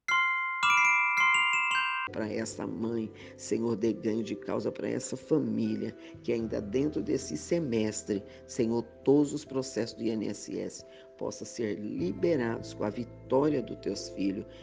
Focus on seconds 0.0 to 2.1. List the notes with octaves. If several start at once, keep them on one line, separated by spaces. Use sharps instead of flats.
C6 F6 C7
B5 D6 F6 E7
D7
C7
D7
C6 F6 C7
F7
E7
C6 G6 F7